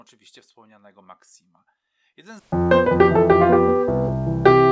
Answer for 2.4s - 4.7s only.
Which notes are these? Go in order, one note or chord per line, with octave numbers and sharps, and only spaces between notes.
F2
B3 C5
B4
F2
G4
E3 A4
F2 G4
F4
B3 G4
B3
C2
C2
E3
C3 G4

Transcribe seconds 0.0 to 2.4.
oczywiście wspomnianego Maksima. Jeden